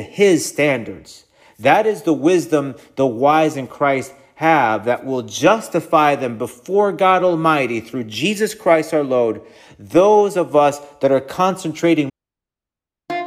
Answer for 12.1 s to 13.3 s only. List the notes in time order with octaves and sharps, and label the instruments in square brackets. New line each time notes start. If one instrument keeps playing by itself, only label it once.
[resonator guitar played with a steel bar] F4